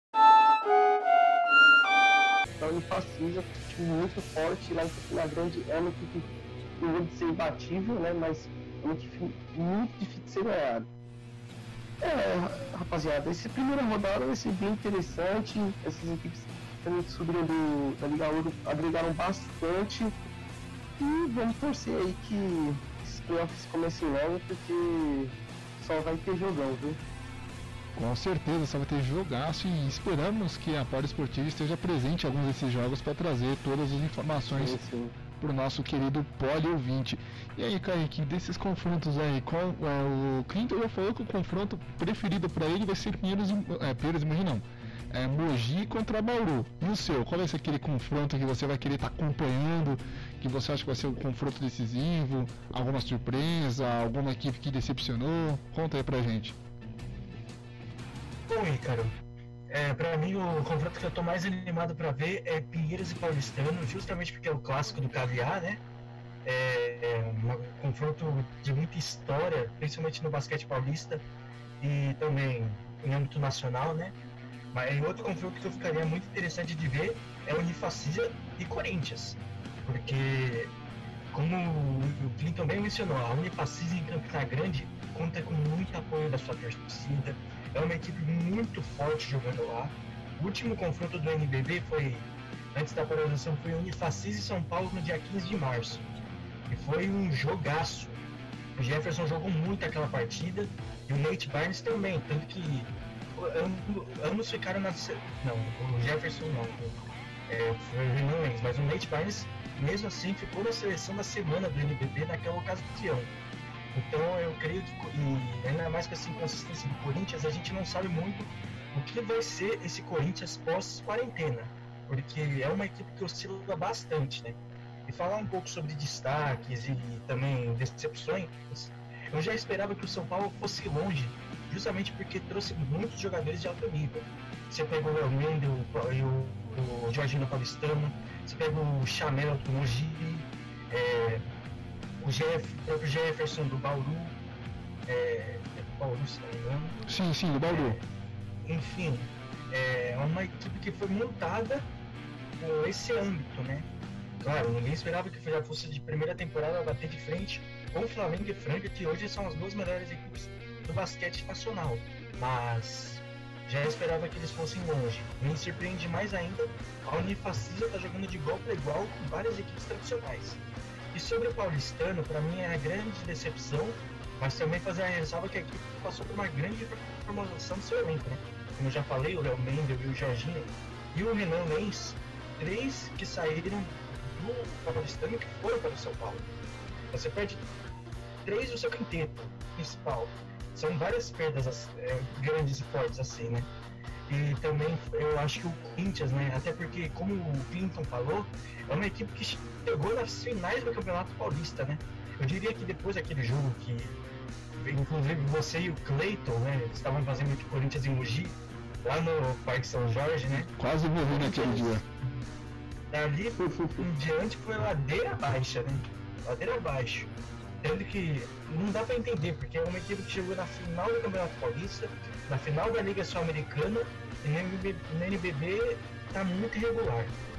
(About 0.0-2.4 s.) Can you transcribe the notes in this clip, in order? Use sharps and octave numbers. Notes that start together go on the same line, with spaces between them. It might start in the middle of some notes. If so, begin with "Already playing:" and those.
A5 E6
G#4 F#5
F5 F#5
F6
G5 D6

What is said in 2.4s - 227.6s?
da Unifacisa, um time muito forte lá em Campina Grande. É uma equipe, não vou dizer imbatível, né, mas é uma equipe muito difícil de ser ganhada. É, rapaziada, essa primeira rodada vai ser bem interessante. Essas equipes também que da Liga Ouro agregaram bastante. E vamos torcer aí que esses playoffs comecem logo, porque só vai ter jogão, viu? Com certeza, só vai ter jogaço e esperamos que a Polo Esportiva esteja presente em alguns desses jogos para trazer todas as informações para o nosso querido poli ouvinte. E aí, Kaique, desses confrontos aí, qual, é, o Clinton já falou que o confronto preferido para ele vai ser Pinheiros e é, Pinheiros Mogi não. É Mogi contra Bauru. E o seu? Qual vai ser aquele confronto que você vai querer estar acompanhando? Que você acha que vai ser um confronto decisivo? Alguma surpresa? Alguma equipe que decepcionou? Conta aí pra gente. Bom, Ícaro, é, pra mim o confronto que eu tô mais animado pra ver é Pinheiros e Paulistano, justamente porque é o clássico do caviar, né? É, é um confronto de muita história, principalmente no basquete paulista e também em âmbito nacional, né? Mas outro confronto que eu ficaria muito interessante de ver é Unifacisa e Corinthians, porque como o Clinton bem mencionou, a Unifacisa em Campina Grande conta com muito apoio da sua torcida, é uma equipe muito forte jogando lá. O último confronto do NBB foi, antes da paralisação, foi Unifacisa e São Paulo no dia 15 de março. E foi um jogaço. O Jefferson jogou muito aquela partida e o Nate Barnes também, tanto que ambos, ficaram na. Não, o Jefferson não. É, foi o Renan Lenz, mas o Nate Barnes, mesmo assim, ficou na seleção da semana do NBB naquela ocasião. Então eu creio que, e ainda mais com essa inconsistência do Corinthians, a gente não sabe muito o que vai ser esse Corinthians pós-quarentena, porque é uma equipe que oscila bastante, né? E falar um pouco sobre destaques e também decepções, eu já esperava que o São Paulo fosse longe, justamente porque trouxe muitos jogadores de alto nível. Você pegou o El Mendel e o, o Jorginho Paulistano, você pegou o Chamel do Mogi, é, o, Jeff, o próprio Jefferson do Bauru, é, é Bauru, se não me engano. Sim, sim, do Bauru. Enfim, é uma equipe que foi montada com esse âmbito, né? Claro, ninguém esperava que já fosse de primeira temporada bater de frente com o Flamengo e Franca, que hoje são as duas melhores equipes do basquete nacional. Mas já esperava que eles fossem longe. Me surpreende mais ainda, a Unifacisa está jogando de igual para igual com várias equipes tradicionais. E sobre o Paulistano, para mim é a grande decepção, mas também fazer a ressalva que a equipe passou por uma grande formação do seu elenco, né? Como já falei, o Léo Mendel e o Jorginho e o Renan Lenz, três que saíram do Paulistano que foram para o São Paulo. Você perde três do seu quinteto principal. São várias perdas é, grandes e fortes assim, né? E também eu acho que o Corinthians, né? Até porque, como o Clinton falou, é uma equipe que chegou nas finais do Campeonato Paulista, né? Eu diria que depois daquele jogo que, inclusive você e o Cleiton, né? Estavam fazendo de Corinthians em Mogi, lá no Parque São Jorge, né? Quase morri naquele dia. Dali em diante foi ladeira baixa, né? Ladeira abaixo. Tanto que não dá pra entender, porque é uma equipe que chegou na final do Campeonato Paulista, na final da Liga Sul-Americana, e no NBB, tá muito irregular.